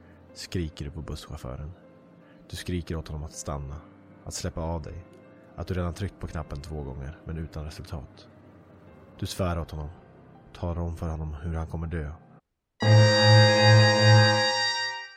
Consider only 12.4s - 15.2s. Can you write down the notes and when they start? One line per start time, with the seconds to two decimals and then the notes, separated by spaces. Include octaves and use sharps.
12.82 A2 G4 C5 G#5 A#5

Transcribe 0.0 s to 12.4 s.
skriker du på busschauffören. Du skriker åt honom att stanna, att släppa av dig, att du redan tryckt på knappen två gånger men utan resultat. Du svär åt honom, talar om för honom hur han kommer dö